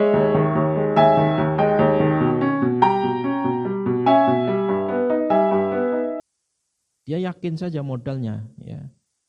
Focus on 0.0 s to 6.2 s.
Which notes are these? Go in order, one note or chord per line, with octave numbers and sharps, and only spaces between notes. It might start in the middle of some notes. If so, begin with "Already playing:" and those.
Already playing: G#3 C#5 E5
D#2
D#3
D#2
G#3
D#2 E5 G#5
D#3
D#2
G#3 D#5 G5
D#2
D#3
B2
C#4
B2
G3 G5 A#5
B2
C#4
B2
G3
B2
C#4 E5 G#5
B2
G3
G2
B3
D#4
G3 E5 G#5
G2
B3
D#4